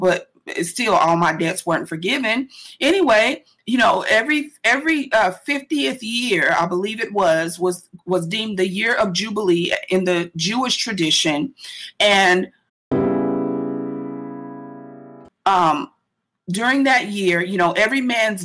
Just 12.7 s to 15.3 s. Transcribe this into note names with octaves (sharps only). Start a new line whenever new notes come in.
C#3 G3 B3 E4 G#4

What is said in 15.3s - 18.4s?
um, during that year, you know, every man's